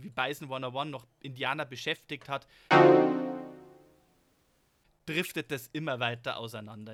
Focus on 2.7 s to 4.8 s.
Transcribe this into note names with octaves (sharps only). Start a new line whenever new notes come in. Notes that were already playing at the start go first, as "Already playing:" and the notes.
D3 F3 C4 D#4 F#4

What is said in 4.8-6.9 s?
driftet das immer weiter auseinander.